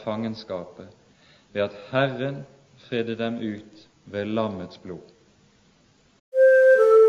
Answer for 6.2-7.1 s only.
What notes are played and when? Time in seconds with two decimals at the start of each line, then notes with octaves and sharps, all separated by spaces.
6.34 C5
6.77 A4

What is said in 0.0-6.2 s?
fangenskapet, ved at Herren fridde dem ut ved lammets blod.